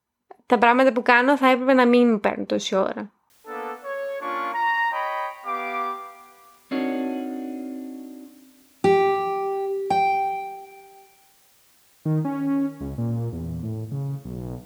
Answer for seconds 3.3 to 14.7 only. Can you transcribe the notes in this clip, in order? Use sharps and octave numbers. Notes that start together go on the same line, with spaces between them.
A#3 B3 D4 A4
C#5
A#3 C#4 D4 F4 C#6
A#5
C#5 D#5 G5 B5
B3 G4 F5 D6
C4 D4 D#4 F#4 A#4 C#5
G4
G5
D#3
C#4
C#2
A#2
E2
A2
C#3
B1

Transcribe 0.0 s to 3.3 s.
τα πράγματα που κάνω θα έπρεπε να μην με παίρνουν τόση ώρα.